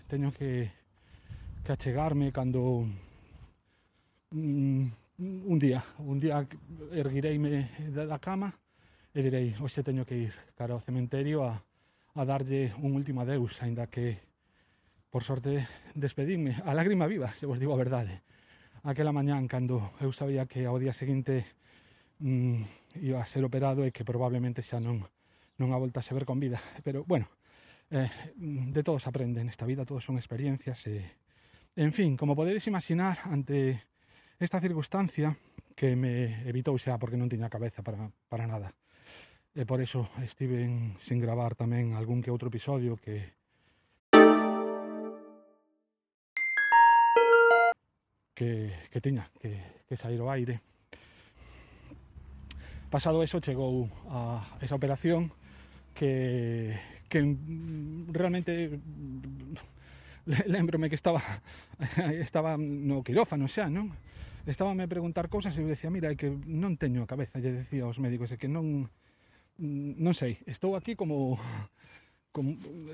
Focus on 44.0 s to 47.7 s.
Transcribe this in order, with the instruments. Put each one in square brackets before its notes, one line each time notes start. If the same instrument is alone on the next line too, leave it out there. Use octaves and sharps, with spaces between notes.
[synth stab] A3 D#4 G4 A4 D5
[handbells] C7
G#6
A#5
A#4
F6
F5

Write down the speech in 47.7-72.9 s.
que, que tiña que, que sair ao aire. Pasado eso chegou a esa operación que, que realmente lembrome que estaba estaba no quirófano xa, non? Estábame a preguntar cousas e eu decía, mira, que non teño a cabeza, lle decía aos médicos, que non non sei, estou aquí como como